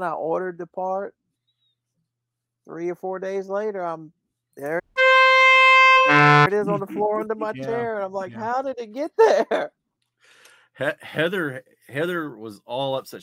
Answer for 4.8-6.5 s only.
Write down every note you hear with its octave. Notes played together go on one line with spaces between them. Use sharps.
C5
D3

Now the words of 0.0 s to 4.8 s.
I ordered the part. Three or four days later, I'm there.